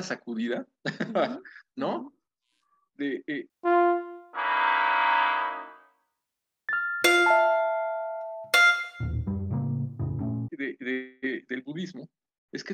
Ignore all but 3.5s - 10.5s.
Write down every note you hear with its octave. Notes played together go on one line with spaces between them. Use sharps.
F4
F#2 A#3 C#4 D#4 E4 B4
F6 A6
F4 F5
E5 A5
F5
A1 D#2 A#2
F#2 G3
A2 C#3 G3 A#3
A1 F2 A2 C#3
A#2 A3 C#4